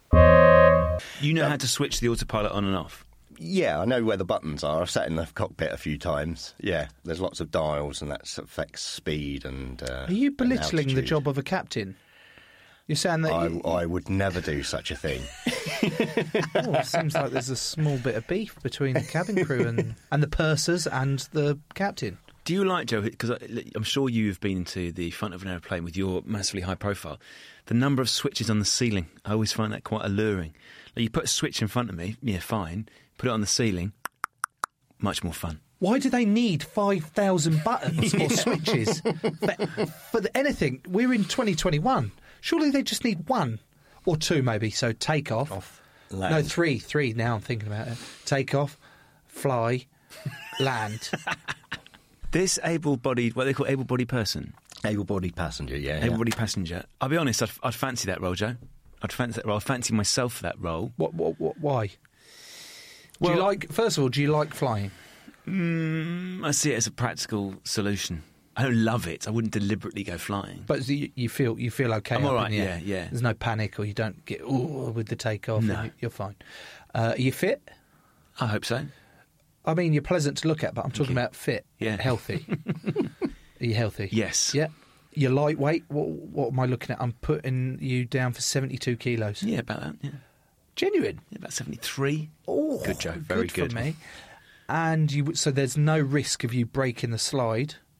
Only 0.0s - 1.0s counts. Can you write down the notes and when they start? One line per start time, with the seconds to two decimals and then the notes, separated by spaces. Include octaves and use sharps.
0.13 E2 C5 C#5 D#5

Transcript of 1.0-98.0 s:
You know how to switch the autopilot on and off. Yeah, I know where the buttons are. I've sat in the cockpit a few times. Yeah, there's lots of dials, and that affects speed and. Uh, Are you belittling the job of a captain? You're saying that I, you- I would never do such a thing. oh, it seems like there's a small bit of beef between the cabin crew and, and the pursers and the captain. Do you like Joe? Because uh, I'm sure you've been to the front of an aeroplane with your massively high profile. The number of switches on the ceiling, I always find that quite alluring. Like you put a switch in front of me, yeah, fine. Put it on the ceiling, much more fun. Why do they need 5,000 buttons or switches for, for the, anything? We're in 2021. Surely they just need one or two, maybe. So take off. land. No, three. Three now I'm thinking about it. Take off, fly, land. This able-bodied, what they call able-bodied person, Able-bodied passenger, yeah. yeah. able-bodied passenger. I'll be honest, I'd, I'd fancy that role, Joe. I'd fancy that role. I'd fancy myself for that role. What, what, what, why? do Well- you like, first of all, do you like flying? Mm, I see it as a practical solution. I don't love it. I wouldn't deliberately go flying. But you, you feel you feel okay. I'm up all in right, the air. yeah, yeah. There's no panic, or you don't get ooh with the takeoff. No. you- you're fine. Uh, are you fit? I hope so. I mean, you're pleasant to look at, but I'm talking about fit, Yeah. healthy. are you healthy? Yes. Yeah. You're lightweight. What, what am I looking at? I'm putting you down for 72 kilos. Yeah, about that. Yeah, Genuine. yeah about seventy-three. Oh, Good, Joe. Very for good. For me. And you, so there's no risk of you breaking the slide,